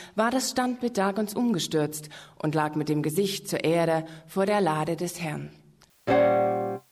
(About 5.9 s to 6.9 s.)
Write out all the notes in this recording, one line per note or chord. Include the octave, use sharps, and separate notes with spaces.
A#2 G3 C#4 C5 F#5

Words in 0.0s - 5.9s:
war das Standbild Dagons umgestürzt und lag mit dem Gesicht zur Erde vor der Lade des Herrn.